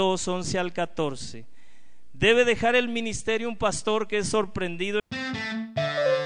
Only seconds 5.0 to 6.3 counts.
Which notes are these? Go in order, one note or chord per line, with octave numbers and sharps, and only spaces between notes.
C4
A3
D3 E5
E5
D5
C5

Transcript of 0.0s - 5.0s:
2, 11 al 14. ¿Debe dejar el ministerio un pastor que es sorprendido